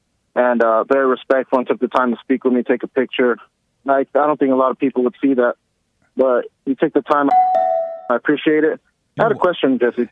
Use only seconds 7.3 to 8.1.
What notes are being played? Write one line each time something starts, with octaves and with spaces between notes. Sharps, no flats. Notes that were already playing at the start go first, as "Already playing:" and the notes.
F#5
E5